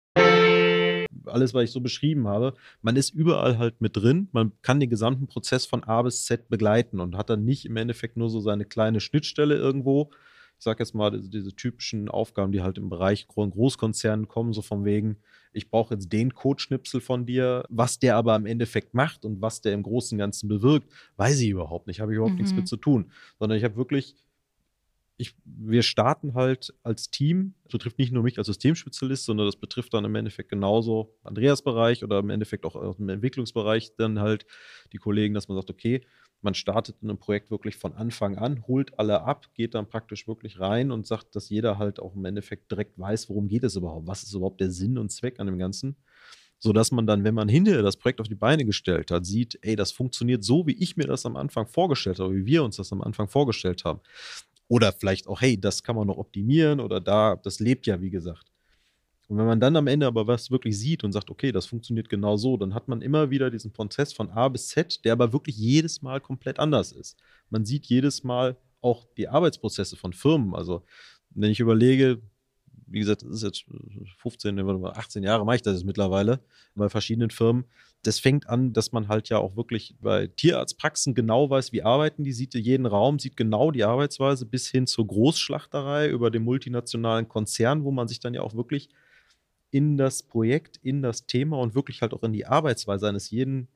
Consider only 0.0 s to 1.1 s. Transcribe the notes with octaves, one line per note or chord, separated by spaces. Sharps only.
F3 A4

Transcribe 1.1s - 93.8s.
alles, was ich so beschrieben habe. Man ist überall halt mit drin, man kann den gesamten Prozess von A bis Z begleiten und hat dann nicht im Endeffekt nur so seine kleine Schnittstelle irgendwo. Ich sage jetzt mal, diese, typischen Aufgaben, die halt im Bereich Großkonzernen kommen, so von wegen, ich brauche jetzt den Codeschnipsel von dir, was der aber im Endeffekt macht und was der im Großen und Ganzen bewirkt, weiß ich überhaupt nicht, habe ich überhaupt mhm. nichts mit zu tun, sondern ich habe wirklich ich, wir starten halt als Team, das betrifft nicht nur mich als Systemspezialist, sondern das betrifft dann im Endeffekt genauso Andreas Bereich oder im Endeffekt auch dem Entwicklungsbereich dann halt die Kollegen, dass man sagt, okay, man startet in einem Projekt wirklich von Anfang an, holt alle ab, geht dann praktisch wirklich rein und sagt, dass jeder halt auch im Endeffekt direkt weiß, worum geht es überhaupt, was ist überhaupt der Sinn und Zweck an dem Ganzen, sodass man dann, wenn man hinterher das Projekt auf die Beine gestellt hat, sieht, ey, das funktioniert so, wie ich mir das am Anfang vorgestellt habe, wie wir uns das am Anfang vorgestellt haben. Oder vielleicht auch, hey, das kann man noch optimieren oder da, das lebt ja, wie gesagt. Und wenn man dann am Ende aber was wirklich sieht und sagt, okay, das funktioniert genau so, dann hat man immer wieder diesen Prozess von A bis Z, der aber wirklich jedes Mal komplett anders ist. Man sieht jedes Mal auch die Arbeitsprozesse von Firmen. Also, wenn ich überlege, wie gesagt, das ist jetzt 15, 18 Jahre mache ich das jetzt mittlerweile bei verschiedenen Firmen, das fängt an, dass man halt ja auch wirklich bei Tierarztpraxen genau weiß, wie arbeiten die, sieht jeden Raum, sieht genau die Arbeitsweise bis hin zur Großschlachterei über den multinationalen Konzern, wo man sich dann ja auch wirklich in das Projekt, in das Thema und wirklich halt auch in die Arbeitsweise eines jeden